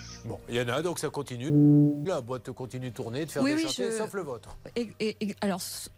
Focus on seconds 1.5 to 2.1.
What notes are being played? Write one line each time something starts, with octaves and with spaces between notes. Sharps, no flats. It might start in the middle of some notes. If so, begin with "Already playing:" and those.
Already playing: D3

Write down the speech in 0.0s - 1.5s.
Bon, il y en a, donc ça continue.